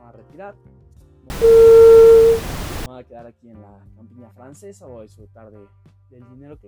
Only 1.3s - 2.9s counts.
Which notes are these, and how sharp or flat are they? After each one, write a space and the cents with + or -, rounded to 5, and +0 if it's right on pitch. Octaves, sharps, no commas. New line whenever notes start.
A#4 -45